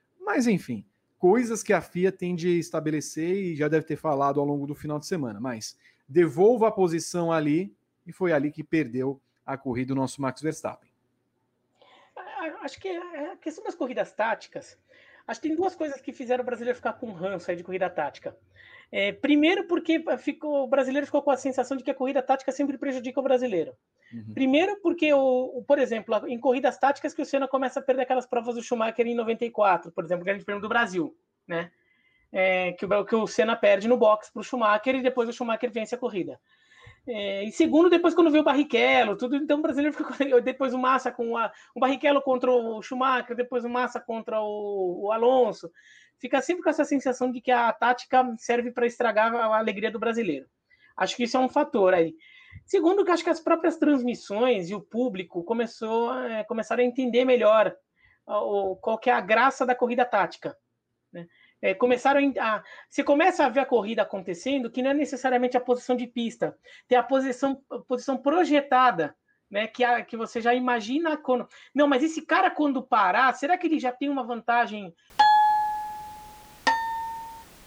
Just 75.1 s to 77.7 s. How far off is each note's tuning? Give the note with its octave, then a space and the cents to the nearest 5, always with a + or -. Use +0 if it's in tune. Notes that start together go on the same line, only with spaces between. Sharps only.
G#5 +35
A#5 -45